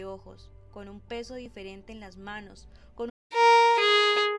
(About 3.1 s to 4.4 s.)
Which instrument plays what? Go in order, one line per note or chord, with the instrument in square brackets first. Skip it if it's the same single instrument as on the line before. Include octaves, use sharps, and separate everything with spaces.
[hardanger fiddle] A#4
G#4